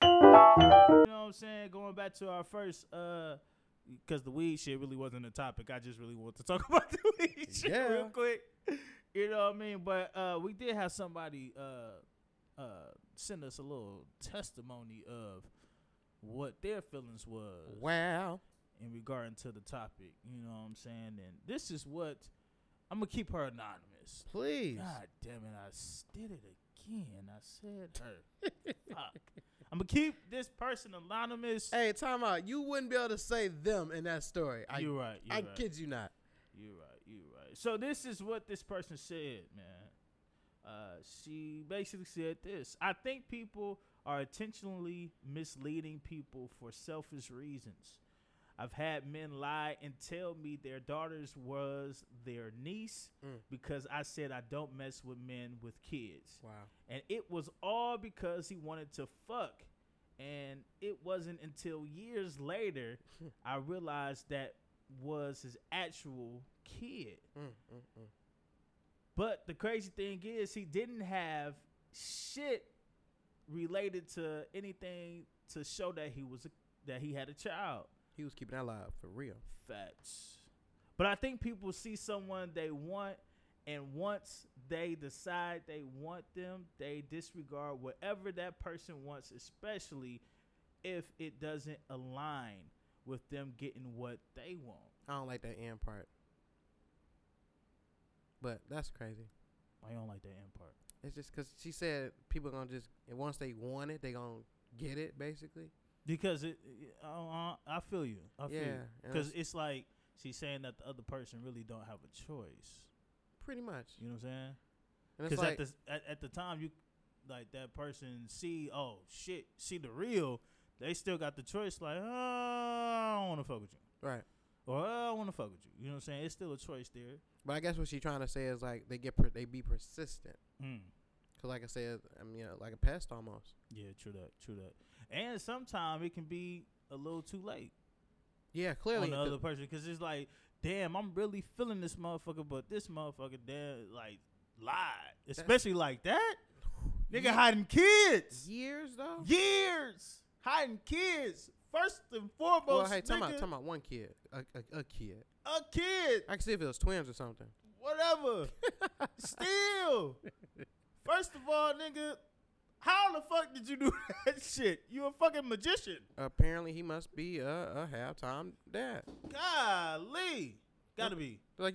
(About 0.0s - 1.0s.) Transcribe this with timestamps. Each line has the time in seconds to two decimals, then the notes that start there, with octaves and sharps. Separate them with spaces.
0.02 F4 F7 F#7
0.21 D4 F4 G4 B4
0.33 E5 G#5 A5 C#6 E6
0.56 E2 F5 F#7
0.70 D5 G5
0.88 D#4 A#4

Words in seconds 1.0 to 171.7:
know what I'm saying? Going back to our first, uh, because the weed shit really wasn't a topic. I just really want to talk about the weed shit Yeah. real quick. You know what I mean? But uh, we did have somebody uh, uh, send us a little testimony of what their feelings was wow. in regarding to the topic. You know what I'm saying? And this is what I'm gonna keep her anonymous. Please. God damn it! I did it again. I said her. Fuck. I'm gonna keep this person anonymous. Hey, time out. You wouldn't be able to say them in that story. I, you're right. You're I right. kid you not. You're right. You're right. So this is what this person said, man. Uh, she basically said this. I think people are intentionally misleading people for selfish reasons. I've had men lie and tell me their daughters was their niece Mm. because I said I don't mess with men with kids. Wow. And it was all because he wanted to fuck. And it wasn't until years later I realized that was his actual kid. Mm, mm, mm. But the crazy thing is he didn't have shit related to anything to show that he was a, that he had a child. He was keeping that alive for real. Facts. But I think people see someone they want, and once they decide they want them, they disregard whatever that person wants, especially if it doesn't align with them getting what they want. I don't like that end part. But that's crazy. I don't like that end part. It's just because she said people gonna just once they want it, they gonna get it basically. Because it, it- I, I feel you. I feel yeah, Because it's it's like she's saying that the other person really don't have a choice. pretty much. You know what I'm saying? Because like at the at, at the time you like that person see oh shit see the real, they still got the choice like oh I don't want to fuck with you right. or oh, I want to fuck with you. You know what I'm saying? It's still a choice there. But I guess what she's trying to say is like they get per- they be persistent. Mm. Cause like I said, I mean, you know, like a pest almost. Yeah, true that, true that. And sometimes it can be a little too late Yeah, clearly. on the 'cause- other person because it's like, damn, I'm really feeling this motherfucker, but this motherfucker, damn, like lied, especially like that. Nigga Ye- hiding kids, years though. years hiding kids. First and foremost, Well, hey, talking about talking about one kid, a, a, a kid. a kid, I can see if it was twins or something. whatever. Still, first of all, nigga, how the fuck did you do that shit? You a fucking magician. Apparently, he must be a, a halftime dad. Golly. Gotta be. They're like,